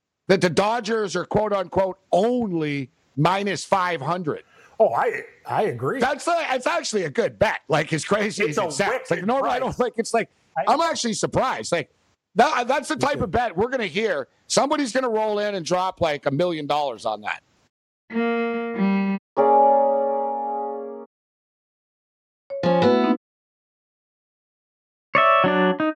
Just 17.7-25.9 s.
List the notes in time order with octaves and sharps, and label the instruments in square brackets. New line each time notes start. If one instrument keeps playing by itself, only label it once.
[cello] A#3
G3
[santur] A#3 C#4 G#4 D5
[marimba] C#5
[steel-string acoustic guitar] F3 C#4
[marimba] A3 F#4 B4 [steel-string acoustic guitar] B3 E4
[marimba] A#3 C4 D#4
[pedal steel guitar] C#5 D5 E5
F#3 D4 D5
D#4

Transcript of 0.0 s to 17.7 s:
that the Dodgers are quote unquote only minus 500. Oh, I I agree. That's a, it's actually a good bet. Like as crazy it's as it sounds. Like no, I don't like. it's like I'm actually surprised. Like that, that's the type of bet we're going to hear. Somebody's going to roll in and drop like a million dollars on that.